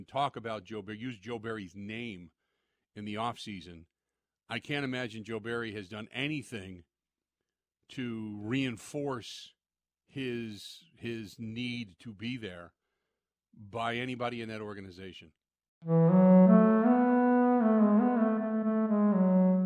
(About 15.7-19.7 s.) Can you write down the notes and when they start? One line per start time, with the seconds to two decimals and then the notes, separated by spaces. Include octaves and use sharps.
15.85 E3
16.11 F#3
16.48 A3
16.86 B3
17.62 A3
17.81 G#3
18.00 B3
18.18 A3
18.38 A3
18.63 A3
18.88 G#3
19.14 F#3